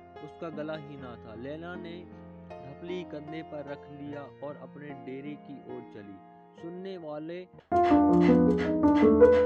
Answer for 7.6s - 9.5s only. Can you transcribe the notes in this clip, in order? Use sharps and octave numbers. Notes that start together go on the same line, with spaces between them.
F4
D4
F3
B3
G#4
D#4
D4
A3
B4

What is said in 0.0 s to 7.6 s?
उसका गला ही ना था। लैला ने ढपली कंधे पर रख लिया और अपने डेरे की ओर चली। सुनने वाले